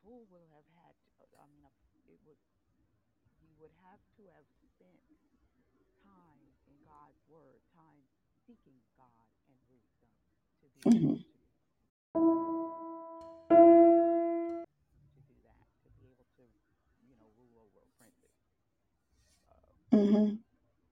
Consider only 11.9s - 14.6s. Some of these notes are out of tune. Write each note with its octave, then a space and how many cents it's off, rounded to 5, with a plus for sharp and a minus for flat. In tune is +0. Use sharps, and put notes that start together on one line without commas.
E4 +0
E4 +40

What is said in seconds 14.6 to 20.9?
to do that, to be able to, you know, rule over a princess. Uh, hmm